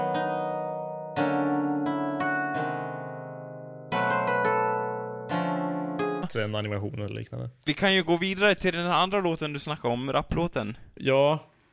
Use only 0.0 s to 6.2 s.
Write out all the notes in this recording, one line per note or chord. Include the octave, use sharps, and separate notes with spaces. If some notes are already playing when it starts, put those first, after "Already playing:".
Already playing: D#3 F#3 B3
D#4
D3 F#3 A#3 C#4
E4
F#4
C3 D#3 G#3
B2 F#3 A3 C4 B4
C5
B4
A4
D3 F3 A3 C#4
G#4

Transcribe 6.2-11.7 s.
att en animation eller liknande. Vi kan ju gå vidare till den andra låten du snackade om, rapplåten. Ja,